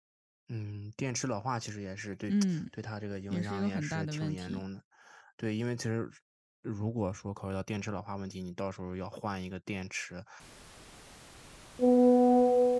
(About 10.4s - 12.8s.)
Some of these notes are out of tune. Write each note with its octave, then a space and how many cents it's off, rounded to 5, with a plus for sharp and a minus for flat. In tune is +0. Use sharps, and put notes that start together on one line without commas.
B3 +5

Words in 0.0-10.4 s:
嗯，电池老化其实也是对，对它这个影响也是挺严重的。对，因为其实如果说考虑到电池老化问题，你到时候要换一个电池，